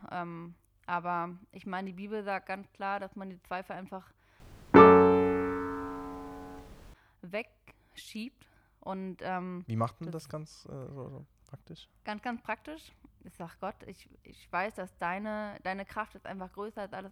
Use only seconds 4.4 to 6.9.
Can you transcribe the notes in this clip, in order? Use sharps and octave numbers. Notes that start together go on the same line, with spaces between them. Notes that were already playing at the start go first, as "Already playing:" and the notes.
F#2 A4 D6